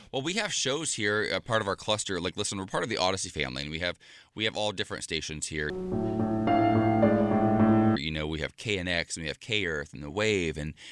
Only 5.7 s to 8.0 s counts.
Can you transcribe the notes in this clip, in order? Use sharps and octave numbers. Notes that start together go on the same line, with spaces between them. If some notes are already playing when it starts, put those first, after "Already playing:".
Already playing: F#3
A2
A2
A2 F5
A2
G#3 D5
A2
A2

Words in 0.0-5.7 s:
Well, we have shows here, uh, part of our cluster. Like, listen, we're part of the Audacy family, and we have we have all different stations here.